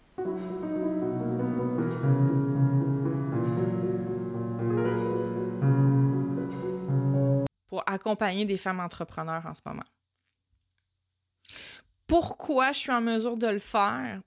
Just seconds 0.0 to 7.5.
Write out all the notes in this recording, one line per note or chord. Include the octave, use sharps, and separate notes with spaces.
F#4
F#3 E4
F#3
D#4
F#3
E4
B2 F#4
A#3
F#3
B3
B2
B3
E3 A#4
C#3
E3
C#3
E3
E3
A#2
F#3
F#3
F#3
A#2
A#2
G#4
A#4
F#3 B4
F#3
F#3
C#3
C#3
F#3
F#3 B4
F#3
C#3
C#3 C#5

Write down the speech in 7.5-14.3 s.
pour accompagner des femmes entrepreneurs en ce moment. Pourquoi je suis en mesure de le faire?